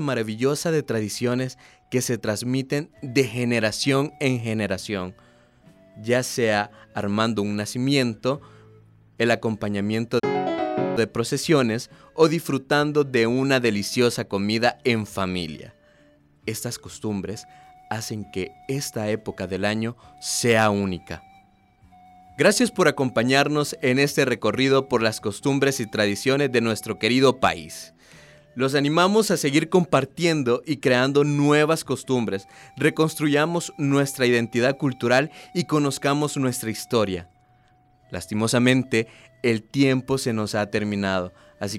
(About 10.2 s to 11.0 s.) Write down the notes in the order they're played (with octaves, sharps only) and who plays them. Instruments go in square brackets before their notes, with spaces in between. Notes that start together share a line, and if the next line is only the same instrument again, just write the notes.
[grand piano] C#3 F#3 G#4
F#4
E4
D#4 F#4
C#3 F#3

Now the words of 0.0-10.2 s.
maravillosa de tradiciones que se transmiten de generación en generación, ya sea armando un nacimiento, el acompañamiento